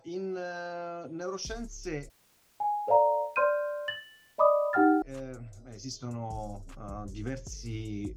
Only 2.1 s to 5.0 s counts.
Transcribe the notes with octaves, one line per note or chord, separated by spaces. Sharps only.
G#5
A4 C5 D5 F5 A#5
C5 D5 C6 F6 G6 D#7
A6 F#7
D5 D#5 B5 D6 D#6
D#4 G4 F#5 G5 F6 A6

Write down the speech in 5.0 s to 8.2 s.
eh, esistono uh, diversi